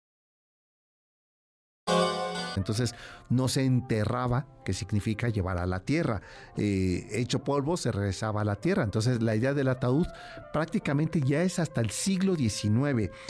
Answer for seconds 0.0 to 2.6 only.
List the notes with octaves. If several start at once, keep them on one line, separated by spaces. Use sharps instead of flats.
F3 G#3 D4 F#4 B4 C5
D5 F#5
B3 D4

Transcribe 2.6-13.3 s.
Entonces, no se enterraba, que significa llevar a la tierra. Eh, hecho polvo, se regresaba a la tierra. Entonces, la idea del ataúd prácticamente ya es hasta el siglo XIX.